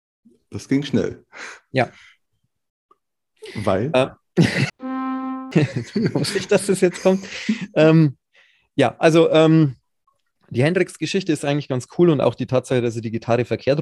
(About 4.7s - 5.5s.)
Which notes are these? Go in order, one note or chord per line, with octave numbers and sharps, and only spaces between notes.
C4